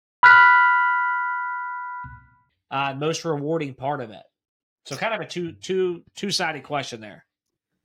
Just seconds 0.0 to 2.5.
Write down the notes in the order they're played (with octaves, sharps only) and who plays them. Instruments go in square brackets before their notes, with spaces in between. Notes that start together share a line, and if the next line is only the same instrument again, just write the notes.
[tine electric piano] B5 F6 F#6 B6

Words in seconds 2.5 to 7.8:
uh, most rewarding part of it. So, kind of a two two two sided question there.